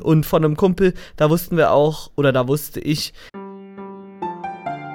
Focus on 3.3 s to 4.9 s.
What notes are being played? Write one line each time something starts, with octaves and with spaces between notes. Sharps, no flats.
G3
G3
F3 A5
G5
D3 F5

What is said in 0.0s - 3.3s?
Und von einem Kumpel, da wussten wir auch, oder da wusste ich,